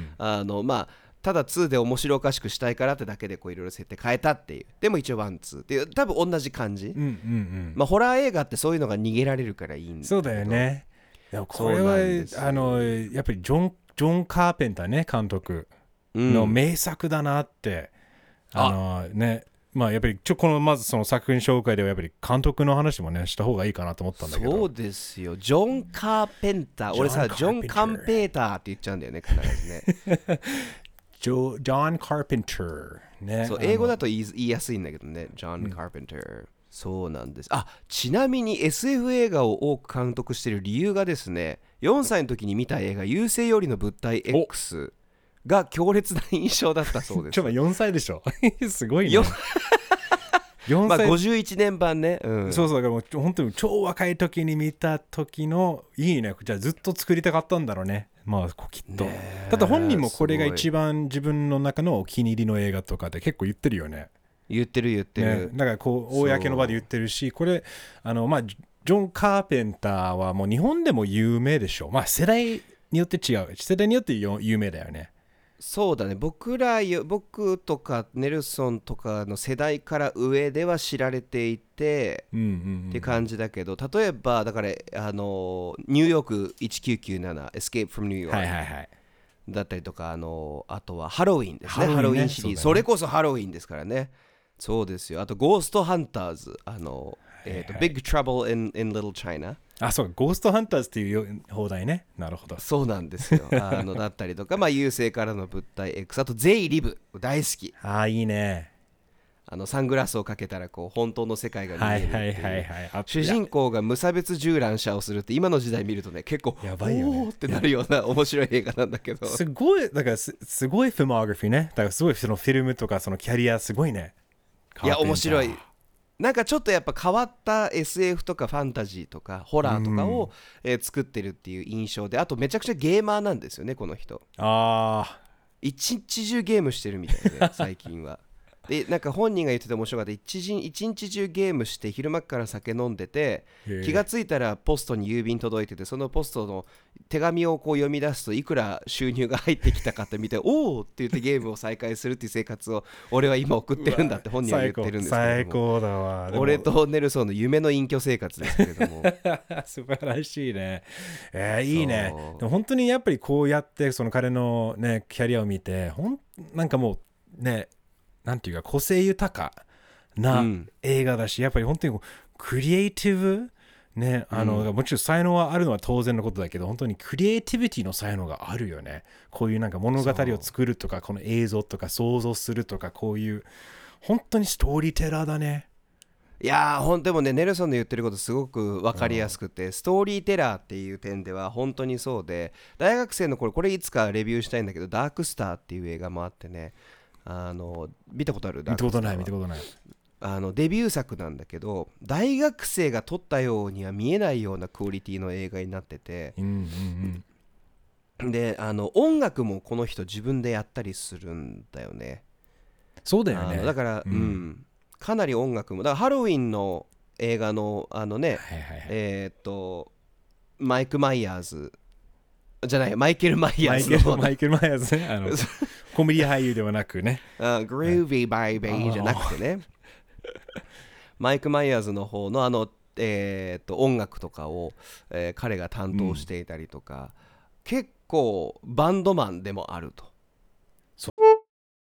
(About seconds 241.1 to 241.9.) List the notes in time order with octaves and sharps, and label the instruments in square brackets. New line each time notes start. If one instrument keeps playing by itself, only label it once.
[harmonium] A4